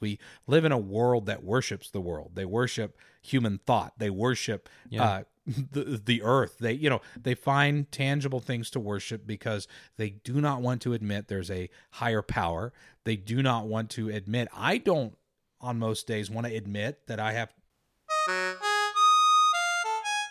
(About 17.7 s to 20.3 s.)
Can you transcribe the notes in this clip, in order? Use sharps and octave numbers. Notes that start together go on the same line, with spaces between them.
D#5
F#3
G#4
D#6
F5
A4
G#5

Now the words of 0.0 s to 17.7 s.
We live in a world that worships the world. They worship human thought. They worship uh, the the earth. They you know they find tangible things to worship because they do not want to admit there's a higher power. They do not want to admit. I don't on most days want to admit that I have